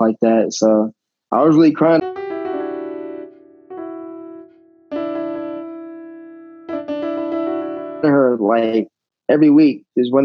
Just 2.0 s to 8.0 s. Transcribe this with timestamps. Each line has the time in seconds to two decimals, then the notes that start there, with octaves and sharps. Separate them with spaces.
2.01 F#4
2.16 G4
2.30 E4
2.45 F#4
2.53 D4
2.60 E4
3.70 F#4
3.77 E4
4.91 D4
4.96 E4
5.15 E4
5.35 E4
6.69 E4
6.73 D4
6.88 D4
7.02 E4
7.17 E4
7.32 E4
7.47 F#4
7.62 E4
7.77 E4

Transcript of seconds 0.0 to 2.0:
like that. So I was really crying